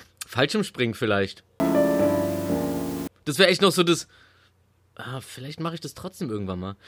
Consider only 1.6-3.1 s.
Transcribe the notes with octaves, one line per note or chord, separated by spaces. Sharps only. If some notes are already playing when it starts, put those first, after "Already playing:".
Already playing: C#2 C#3 F3 A3 E4 E5
D5
G2 D3 F3 C#4 E4 D5
D2 C#3 F3 A#3 D4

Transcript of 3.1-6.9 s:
Das wäre echt noch so das. Ah, vielleicht mache ich das trotzdem irgendwann mal.